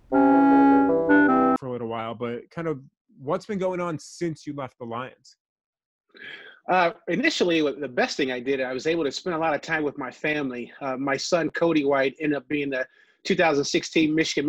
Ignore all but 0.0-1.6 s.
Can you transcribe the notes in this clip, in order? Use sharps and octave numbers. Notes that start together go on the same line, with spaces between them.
C3 C#4
E3
C#2
G2
E3
G2 D4
E3 C4